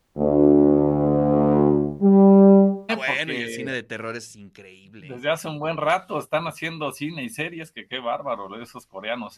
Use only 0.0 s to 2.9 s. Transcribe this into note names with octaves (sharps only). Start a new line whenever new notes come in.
D2
G3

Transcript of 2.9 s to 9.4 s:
Ah, bueno, y el cine de terror es increíble. Desde hace un buen rato están haciendo cine y series, que qué bárbaro esos coreanos,